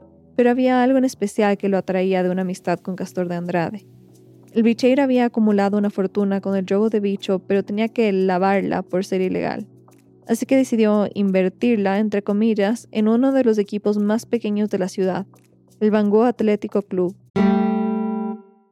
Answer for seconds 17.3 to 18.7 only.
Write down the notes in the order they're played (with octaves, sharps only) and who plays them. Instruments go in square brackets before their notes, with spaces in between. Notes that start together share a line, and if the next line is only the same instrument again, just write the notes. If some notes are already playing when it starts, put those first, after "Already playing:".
[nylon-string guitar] G3 A3 G4